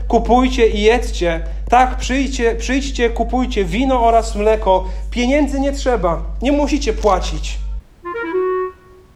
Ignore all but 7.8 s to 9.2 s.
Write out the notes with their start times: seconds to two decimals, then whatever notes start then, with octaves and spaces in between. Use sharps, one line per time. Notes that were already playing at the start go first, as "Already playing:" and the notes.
8.04 F4
8.14 A#4
8.23 E4
8.33 F#4